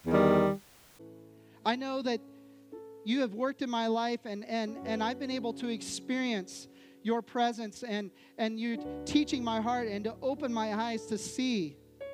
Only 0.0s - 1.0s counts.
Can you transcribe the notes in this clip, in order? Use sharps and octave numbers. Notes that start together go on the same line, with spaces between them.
E2 D#3 G3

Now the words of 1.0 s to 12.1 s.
I know that you have worked in my life, and, and, and I've been able to experience your presence and, and you teaching my heart and to open my eyes to see